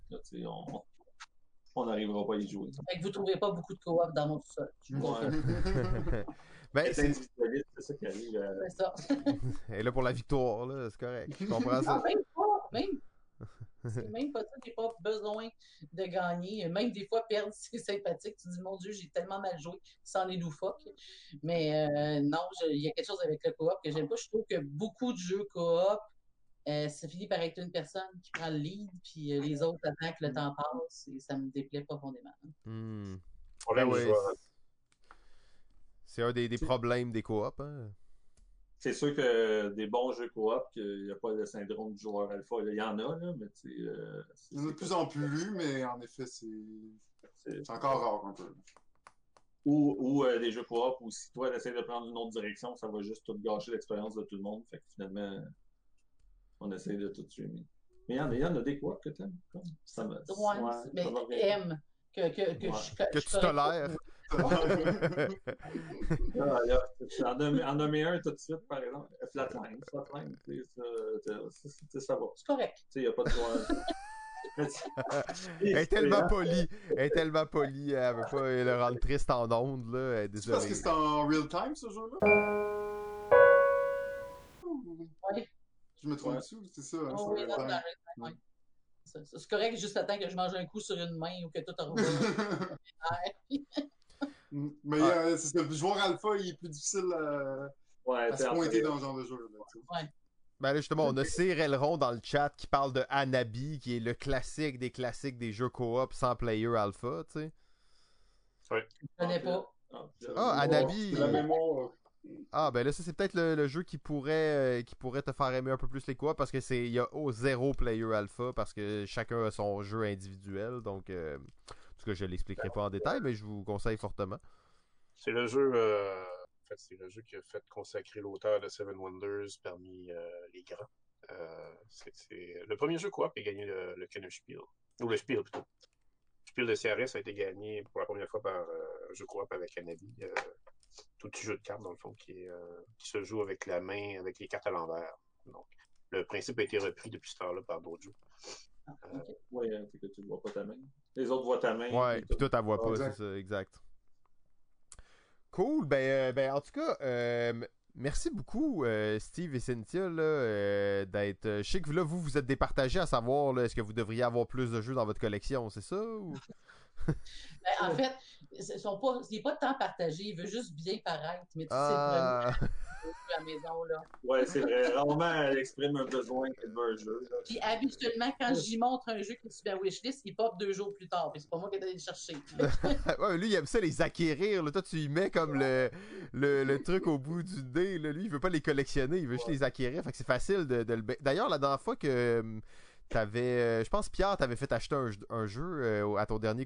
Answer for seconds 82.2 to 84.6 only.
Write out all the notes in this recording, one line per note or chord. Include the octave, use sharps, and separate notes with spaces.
G#3 D7
B4 C#5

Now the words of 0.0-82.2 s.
là, tu sais, on... On n'arrivera pas à y jouer. Fait que vous trouvez pas beaucoup de coop dans mon vous Ouais. ben, C'est ça qui arrive. euh, C'est ça. et là pour la victoire, là, c'est correct. Je comprends Ah, ça? même pas, même. C'est même pas ça, j'ai pas besoin de gagner. Même des fois, perdre, c'est sympathique. Tu dis, mon Dieu, j'ai tellement mal joué, sans les loufoques. Mais euh, non, il y a quelque chose avec le coop que j'aime pas. Je trouve que beaucoup de jeux coop, euh, ça finit par être une personne qui prend le lead, puis euh, les autres attendent que le temps passe, et ça me déplaît profondément. Hmm. Ben ouais, c'est un des, des problèmes des coops. Hein. C'est sûr que des bons jeux coop, qu'il n'y a pas le syndrome du joueur alpha. Il y en a, là, mais tu sais, euh, c'est- Il y en a de plus en plus, mais en effet, c'est encore rare un peu. Ou, ou euh, des jeux coop où si toi, tu essaies de prendre une autre direction, ça va juste tout gâcher l'expérience de tout le monde. Fait que finalement, on essaie de tout streamer. Mais il y en a, il y en a des coop que t'aimes. Ça me, Ouais, ouais, mais que, que, que, Ouais. je, Que je tu tolères. Ah, en, nommer, un tout de suite, par exemple. Flatline. Flatline, tu sais, ça, va. C'est correct. Tu sais, il n'y a pas de tu- Elle est tellement polie. Elle est tellement polie. Elle veut pas le rendre triste en ondes. Là. C'est parce que c'est en real time, ce jeu-là?